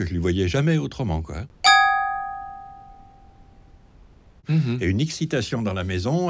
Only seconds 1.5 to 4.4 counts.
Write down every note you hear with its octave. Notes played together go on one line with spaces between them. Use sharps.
F#5 G5 D#6 G#6